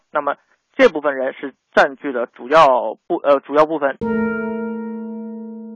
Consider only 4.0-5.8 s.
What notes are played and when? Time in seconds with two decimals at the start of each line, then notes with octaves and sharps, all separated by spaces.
4.01 A3 A#4